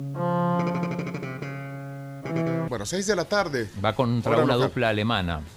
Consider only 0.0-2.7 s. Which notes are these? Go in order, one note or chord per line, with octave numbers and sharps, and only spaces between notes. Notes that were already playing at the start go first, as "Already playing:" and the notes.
Already playing: C#3
F3
C3
C#3
C3
C#3
C3
C#3
C3
C#3
C3
C#3
C3 E3
B2
C3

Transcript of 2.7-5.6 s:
Bueno, 6 de la tarde. Va contra Hora una local. dupla alemana.